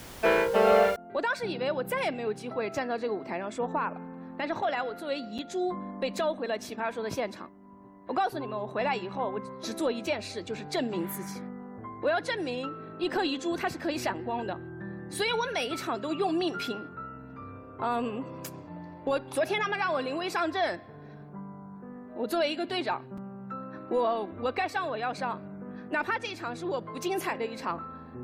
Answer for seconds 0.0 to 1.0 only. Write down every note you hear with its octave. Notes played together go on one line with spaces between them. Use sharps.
E3 G3 A3 A#4 C5
G3 A3 D5 F5 F6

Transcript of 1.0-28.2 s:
我当时以为我再也没有机会站到这个舞台上说话了。但是后来我作为遗珠被召回了奇葩说的现场。我告诉你们，我回来以后我只做一件事，就是证明自己。我要证明。一颗遗珠它是可以闪光的，所以我每一场都用命拼。嗯，我昨天他们让我临危上阵，我作为一个队长，我我该上我要上，哪怕这一场是我不精彩的一场。